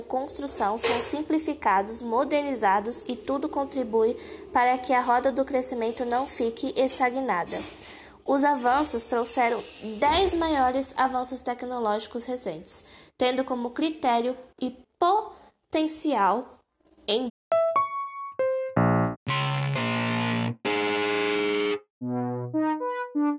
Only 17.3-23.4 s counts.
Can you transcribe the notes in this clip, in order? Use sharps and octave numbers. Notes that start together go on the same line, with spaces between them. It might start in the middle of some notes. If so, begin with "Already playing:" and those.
E5
C#6
C5
A#1
C#3 C6
A#2 C5
G#4 C5
B2
D#4
B4
D4